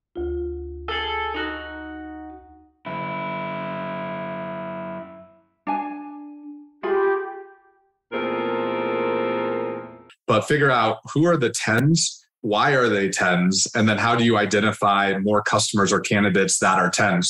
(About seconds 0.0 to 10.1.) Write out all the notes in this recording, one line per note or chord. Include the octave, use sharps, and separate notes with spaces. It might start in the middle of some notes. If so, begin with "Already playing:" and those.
D2 F4
G#4 A4
D#4 F#4
F#2 E4
D4 G#5
F4 G4 G#4 B5
E2 A#2 A3 C4 G#4 A#4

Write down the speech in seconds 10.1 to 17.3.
but figure out who are the tens why are they tens? And then how do you identify more customers or candidates that are tens?